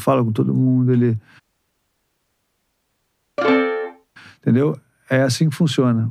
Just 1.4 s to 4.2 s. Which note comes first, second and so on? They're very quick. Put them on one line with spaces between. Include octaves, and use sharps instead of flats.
D5 F4 A4 C4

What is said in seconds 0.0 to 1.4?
fala com todo mundo, ele.